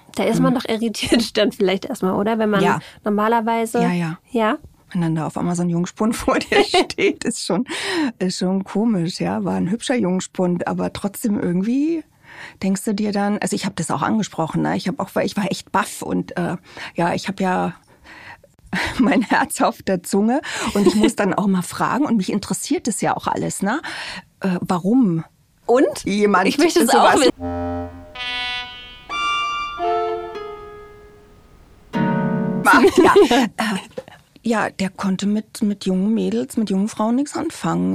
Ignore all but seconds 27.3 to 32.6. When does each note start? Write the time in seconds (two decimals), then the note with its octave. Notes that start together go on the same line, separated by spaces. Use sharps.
27.38 F2
28.16 B3
29.10 D6 F6
29.78 F4 A4
30.35 G#4
31.93 D3 D#3 F#3 A3 A#3 D#4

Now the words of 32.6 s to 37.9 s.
macht. Ja. Ja, der konnte mit, mit jungen Mädels, mit jungen Frauen nichts anfangen.